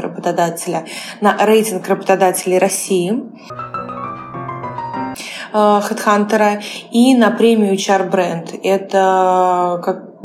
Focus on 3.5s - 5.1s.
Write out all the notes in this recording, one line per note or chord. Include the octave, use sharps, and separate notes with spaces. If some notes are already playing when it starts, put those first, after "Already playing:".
Already playing: B2 D#6
E6
F#3 B3 E6
D#6
C#6
C2 D6
D#6
C3 F3 C#6
C6
B2 B5
A#5
G3 C4 A#5